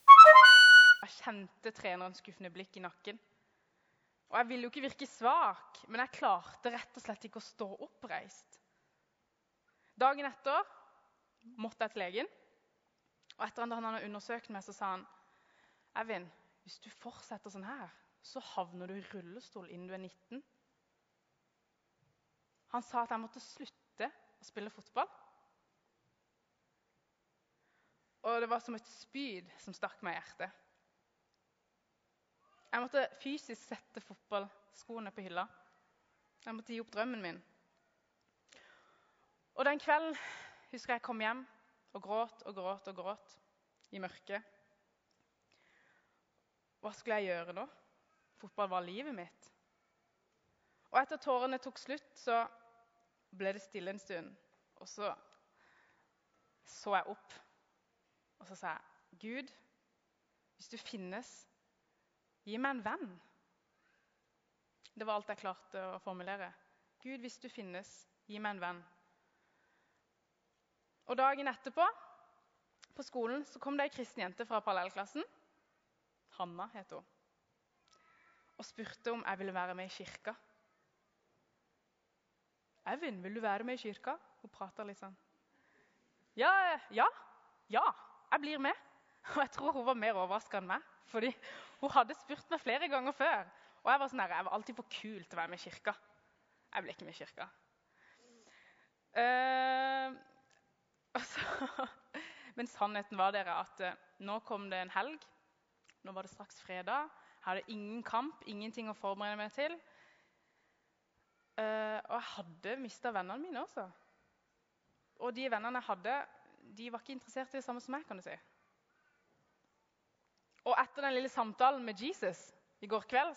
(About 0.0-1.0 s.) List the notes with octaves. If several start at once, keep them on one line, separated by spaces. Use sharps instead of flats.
C#6
E6
D#5
C6
F#6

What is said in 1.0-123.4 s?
jeg kjente trenerens skuffende blikk i nakken. Og jeg ville jo ikke virke svak, men jeg klarte rett og slett ikke å stå oppreist. Dagen etter måtte jeg til legen. Og etter at han hadde undersøkt meg, så sa han Evin, hvis du fortsetter sånn her, så havner du i rullestol innen du er 19. Han sa at jeg måtte slutte å spille fotball. Og det var som et spyd som stakk meg i hjertet. Jeg måtte fysisk sette fotballskoene på hylla. Jeg måtte gi opp drømmen min. Og den kvelden husker jeg kom hjem og gråt og gråt og gråt i mørket. Hva skulle jeg gjøre nå? Fotball var livet mitt. Og etter tårene tok slutt, så ble det stille en stund. Og så så jeg opp, og så sa jeg, 'Gud, hvis du finnes, gi meg en venn.' Det var alt jeg klarte å formulere. 'Gud, hvis du finnes, gi meg en venn.' Og Dagen etterpå på skolen så kom det ei kristen jente fra parallellklassen. Hanna het hun. Og spurte om jeg ville være med i kirka. 'Evin, vil du være med i kirka?' Hun prater litt sånn. Ja, ja, ja, jeg blir med. Og jeg tror hun var mer overraska enn meg. fordi hun hadde spurt meg flere ganger før. Og jeg var sånn jeg var alltid for kul til å være med i kirka. Jeg ble ikke med i kirka. Uh, altså, men sannheten var dere at uh, nå kom det en helg. Nå var det straks fredag. Jeg hadde ingen kamp, ingenting å forberede meg til. Uh, og jeg hadde mista vennene mine også. Og de vennene jeg hadde, de var ikke interessert i det samme som meg. kan du si. Og etter den lille samtalen med Jesus i går kveld